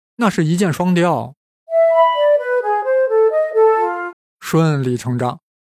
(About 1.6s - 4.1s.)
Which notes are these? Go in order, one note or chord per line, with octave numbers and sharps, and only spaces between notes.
E5
B5
D5
B4
G#4
C5
A4
D#5
A4
F4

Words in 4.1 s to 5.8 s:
顺理成章。